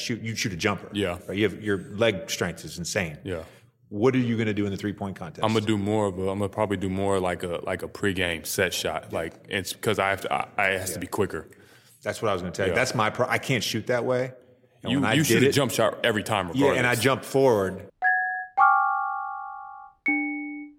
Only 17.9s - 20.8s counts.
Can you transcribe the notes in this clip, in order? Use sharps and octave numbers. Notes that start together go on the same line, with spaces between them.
F#5 G#6 A6
G5 G#5 C#6 D6 F6
D4 C#7